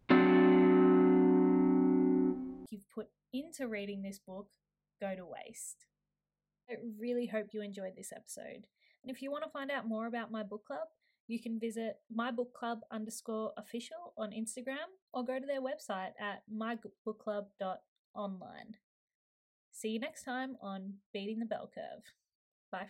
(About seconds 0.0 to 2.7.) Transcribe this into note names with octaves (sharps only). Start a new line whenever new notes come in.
F#3 C4 D4 F#4